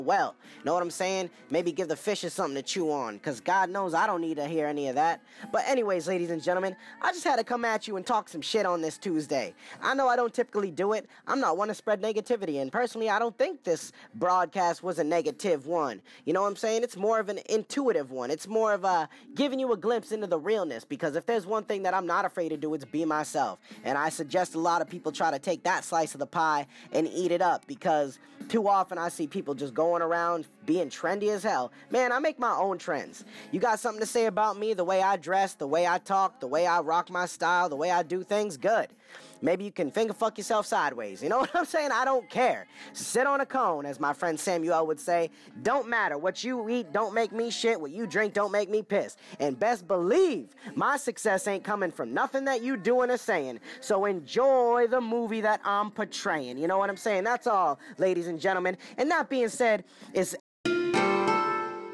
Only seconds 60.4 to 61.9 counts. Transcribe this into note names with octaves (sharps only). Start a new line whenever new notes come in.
F4
G3 A4 C5
A4